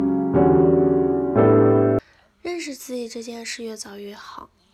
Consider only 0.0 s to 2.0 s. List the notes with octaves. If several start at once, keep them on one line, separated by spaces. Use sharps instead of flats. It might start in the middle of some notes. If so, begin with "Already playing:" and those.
Already playing: C#2 C#3 F#3 C#4 G4
E2 D3 G3 C#4 F#4
A2 G3 B3 D4 A4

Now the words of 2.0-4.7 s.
认识自己这件事越早越好，